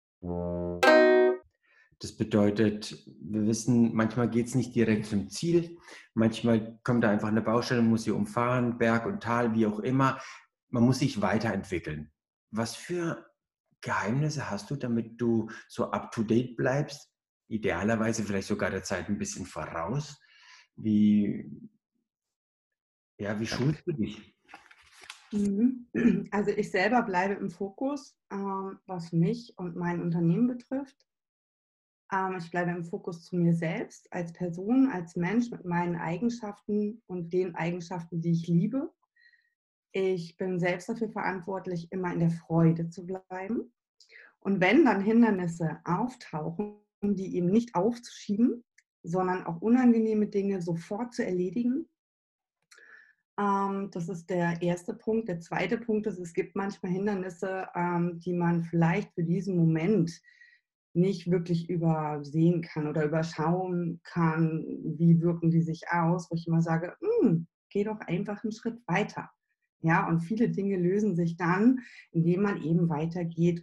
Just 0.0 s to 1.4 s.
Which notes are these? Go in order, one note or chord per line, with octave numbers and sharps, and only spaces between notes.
F2
B3 C4 D#4 F#4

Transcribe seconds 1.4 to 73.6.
Das bedeutet, wir wissen, manchmal geht es nicht direkt zum Ziel. Manchmal kommt da einfach eine Baustelle, muss sie umfahren, Berg und Tal, wie auch immer. Man muss sich weiterentwickeln. Was für Geheimnisse hast du, damit du so up-to-date bleibst? Idealerweise vielleicht sogar der Zeit ein bisschen voraus. Wie, ja, wie schulst du dich? Mhm. Also ich selber bleibe im Fokus, ähm, was mich und mein Unternehmen betrifft. Ähm, ich bleibe im Fokus zu mir selbst als Person, als Mensch mit meinen Eigenschaften und den Eigenschaften, die ich liebe. Ich bin selbst dafür verantwortlich, immer in der Freude zu bleiben. Und wenn dann Hindernisse auftauchen, die eben nicht aufzuschieben, sondern auch unangenehme Dinge sofort zu erledigen, das ist der erste Punkt. Der zweite Punkt ist, es gibt manchmal Hindernisse, ähm, die man vielleicht für diesen Moment nicht wirklich übersehen kann oder überschauen kann, wie wirken die sich aus, wo ich immer sage, hm, geh doch einfach einen Schritt weiter. Ja, und viele Dinge lösen sich dann, indem man eben weitergeht.